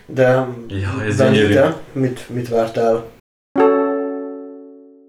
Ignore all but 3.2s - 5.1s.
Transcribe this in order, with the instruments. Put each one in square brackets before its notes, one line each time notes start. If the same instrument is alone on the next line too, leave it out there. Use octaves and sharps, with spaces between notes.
[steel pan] C#4 F#4 A4